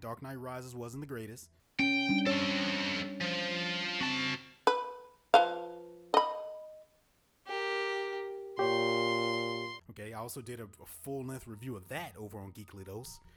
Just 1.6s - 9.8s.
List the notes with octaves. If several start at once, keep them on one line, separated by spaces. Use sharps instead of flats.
C#4 G5
G3 C#4 D4
C4 A4 C#5
F3
C4 F#4 A5
B4
F3 B4 F5
D#5 B5
G4 A#4
A#2 G4 C#5 C6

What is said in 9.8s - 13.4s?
Okay, I also did a, a full length review of that over on Geekly Dose.